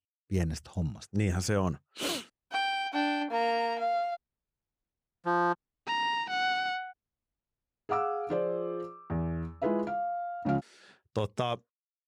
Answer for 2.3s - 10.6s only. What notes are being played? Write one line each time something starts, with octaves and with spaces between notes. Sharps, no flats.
G5
D4 G5
A#3 A#5
F5
F3
A#5
F#5
G#4 F5 F#5 D6 E6
F3 F4 G#4 C5 D5
E2
G#3 E4 F4 G#4 B4 E5
F5
C#2 C#3 F3 F5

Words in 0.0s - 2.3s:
pienestä hommasta. Niinhän se on.